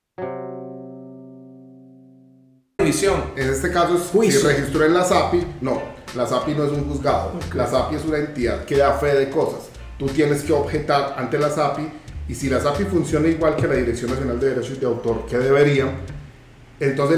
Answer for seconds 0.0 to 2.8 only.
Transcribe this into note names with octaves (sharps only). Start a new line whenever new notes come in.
C3 F#3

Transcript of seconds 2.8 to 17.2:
división. En este caso, es, Juicio. si registró en la SAPI, no, la SAPI no es un juzgado. La SAPI es una entidad que da fe de cosas. Tú tienes que objetar ante la SAPI y si la SAPI funciona igual que la Dirección Nacional de Derechos de Autor, que debería, entonces